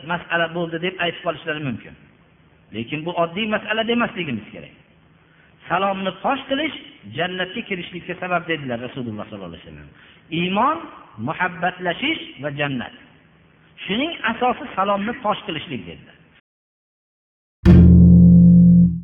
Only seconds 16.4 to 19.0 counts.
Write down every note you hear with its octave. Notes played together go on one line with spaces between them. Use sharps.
E1 F3